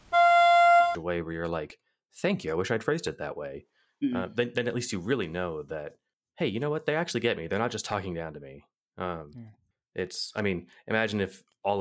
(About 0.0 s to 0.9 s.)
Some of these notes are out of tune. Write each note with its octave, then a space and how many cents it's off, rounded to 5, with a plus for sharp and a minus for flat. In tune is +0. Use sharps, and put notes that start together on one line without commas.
F5 -15 C6 +0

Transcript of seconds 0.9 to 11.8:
a way where you're like, "Thank you, I wish I'd phrased it that way," Mhm. uh, then, then at least you really know that hey you know what they actually get me they're not just talking down to me um, Yeah. it's i mean imagine if all